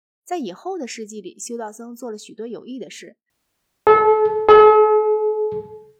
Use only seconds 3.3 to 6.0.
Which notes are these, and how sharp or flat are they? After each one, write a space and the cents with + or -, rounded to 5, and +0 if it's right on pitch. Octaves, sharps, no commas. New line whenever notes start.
A4 -30
A4 -45